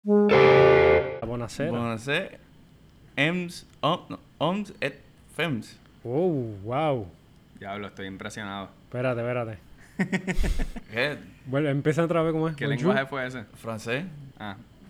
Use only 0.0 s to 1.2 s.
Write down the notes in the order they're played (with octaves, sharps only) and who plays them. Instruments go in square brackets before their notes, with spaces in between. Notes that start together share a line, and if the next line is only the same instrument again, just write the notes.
[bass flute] G#3
[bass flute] G4 [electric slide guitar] A4 C5 G#5